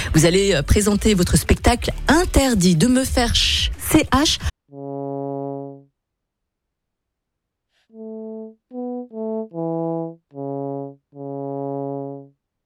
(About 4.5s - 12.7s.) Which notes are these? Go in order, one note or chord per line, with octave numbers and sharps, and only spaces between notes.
C#3
A3
B3
A3
E3
C#3
C#3